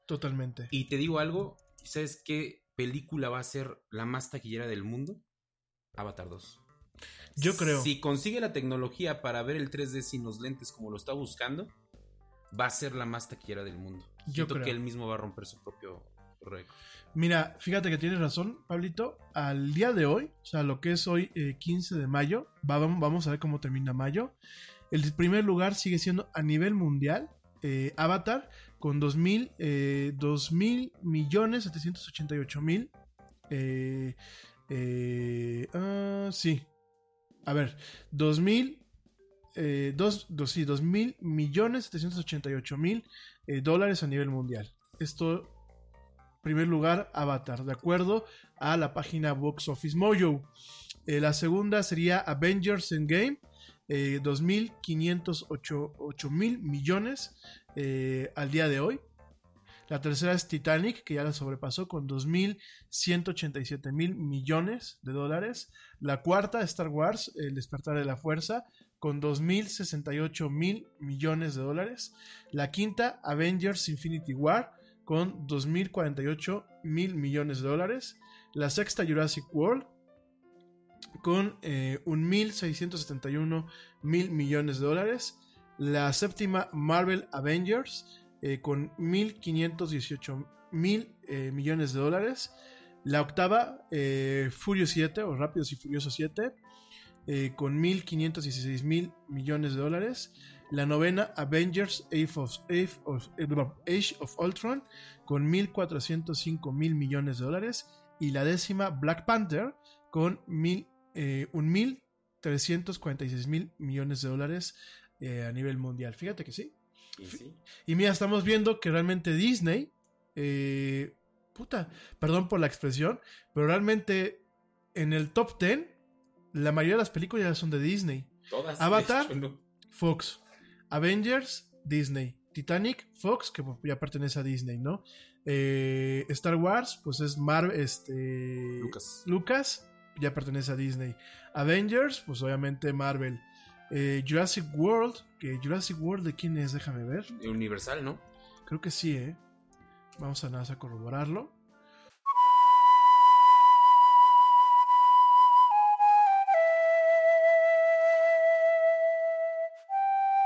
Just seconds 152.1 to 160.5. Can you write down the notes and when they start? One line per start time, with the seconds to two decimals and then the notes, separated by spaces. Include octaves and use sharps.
152.26 C#6
152.35 B5
154.87 B5
155.71 G#5
155.98 G#5
156.27 G5
156.47 G5
156.54 E5
159.90 G5